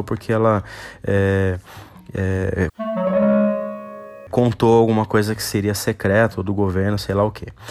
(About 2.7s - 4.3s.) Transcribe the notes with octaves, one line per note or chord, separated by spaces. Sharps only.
A3
F#3
C#5
G#3 D#5